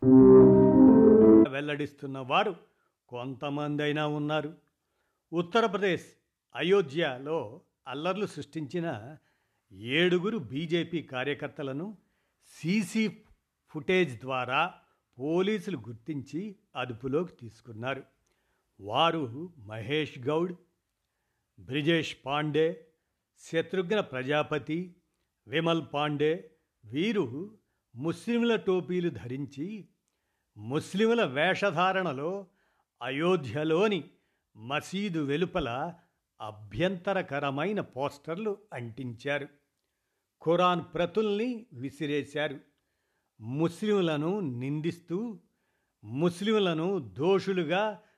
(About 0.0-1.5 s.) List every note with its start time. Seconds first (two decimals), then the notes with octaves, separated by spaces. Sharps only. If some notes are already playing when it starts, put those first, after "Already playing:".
0.02 C3
0.20 G3
0.37 D#4
0.53 D#4
0.71 C4
0.88 A3
1.04 G#3
1.21 E4